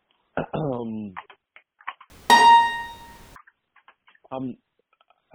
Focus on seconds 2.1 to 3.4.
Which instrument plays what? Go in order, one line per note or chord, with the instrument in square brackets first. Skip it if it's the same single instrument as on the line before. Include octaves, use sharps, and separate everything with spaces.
[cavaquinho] A#5